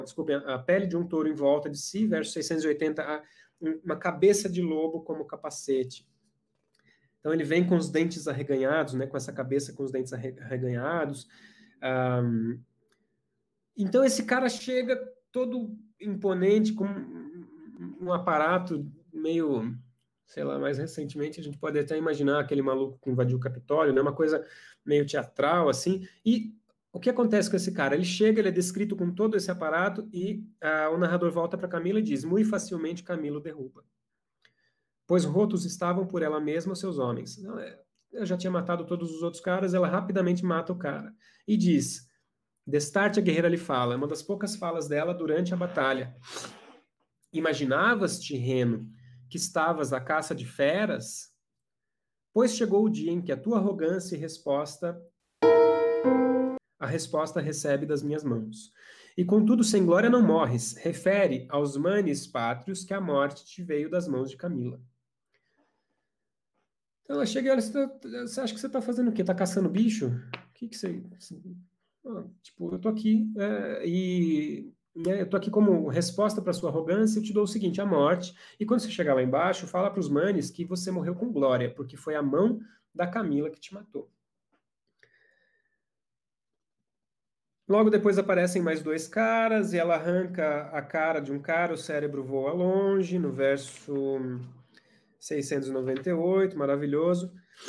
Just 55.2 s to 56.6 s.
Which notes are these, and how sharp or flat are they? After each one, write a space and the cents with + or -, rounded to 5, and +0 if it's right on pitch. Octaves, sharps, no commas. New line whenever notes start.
E4 +0 A#4 +0
C4 -5 B4 +0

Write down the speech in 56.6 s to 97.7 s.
a resposta recebe das minhas mãos. E contudo, sem glória não morres, refere aos manes pátrios que a morte te veio das mãos de Camila. Então ela chega e ela, você acha que você está fazendo o quê? Está caçando bicho? O que, que você. Ah, tipo, eu tô aqui é, e né, eu estou aqui como resposta para sua arrogância, eu te dou o seguinte, a morte, e quando você chegar lá embaixo, fala para os manes que você morreu com glória, porque foi a mão da Camila que te matou. Logo depois aparecem mais dois caras e ela arranca a cara de um cara, o cérebro voa longe, no verso 698, maravilhoso.